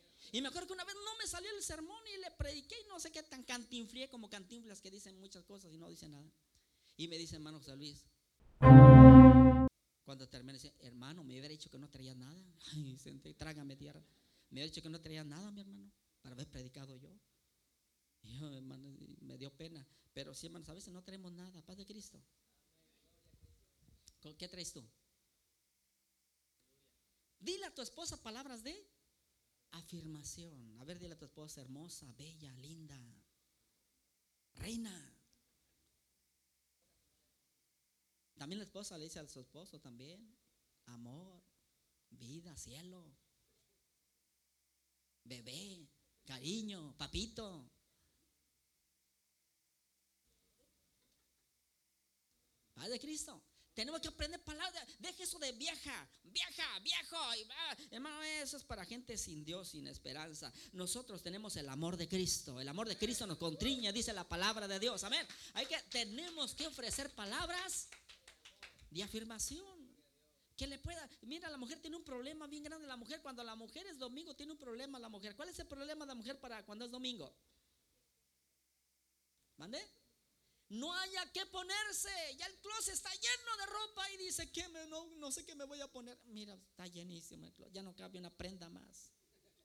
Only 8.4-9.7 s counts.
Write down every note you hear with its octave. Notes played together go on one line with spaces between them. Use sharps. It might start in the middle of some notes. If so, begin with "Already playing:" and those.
D2 C3 C4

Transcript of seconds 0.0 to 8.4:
Y me acuerdo que una vez no me salió el sermón y le prediqué y no sé qué tan cantinflié como cantinflas que dicen muchas cosas y no dicen nada. Y me dice hermano José Luis,